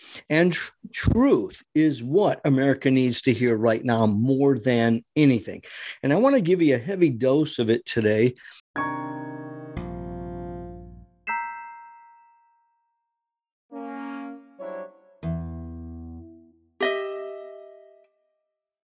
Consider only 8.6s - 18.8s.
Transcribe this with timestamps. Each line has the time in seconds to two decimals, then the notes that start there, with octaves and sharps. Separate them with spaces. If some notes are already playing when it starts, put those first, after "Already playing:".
8.76 C3 D#3 C4 D4 A#5 C#6 G#6
9.76 A#1 G2 F3
11.27 A#5 E6 G6 B6 C7 E7
13.73 A#3 C#4
14.59 F#3 G3 D4 E4 C5 C#5
15.23 E2
16.80 G4 D#5 E5